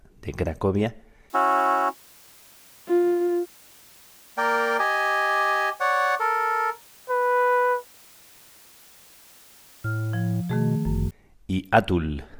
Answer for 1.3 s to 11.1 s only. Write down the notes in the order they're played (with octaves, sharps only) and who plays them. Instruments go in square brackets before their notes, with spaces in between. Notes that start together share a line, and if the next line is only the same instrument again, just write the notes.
[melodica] C#4 E4 F#4
[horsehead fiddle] F4
[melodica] A#3 A#4 D5 G5
G4 D#5 G#5
C#5 D5 F#5
A4 A#4
[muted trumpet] B4
[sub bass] A2 [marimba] F6
[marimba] F3
[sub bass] B2 [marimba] D#3 A3 G#4
[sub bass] G1 [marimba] F#2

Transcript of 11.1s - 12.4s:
y Atul,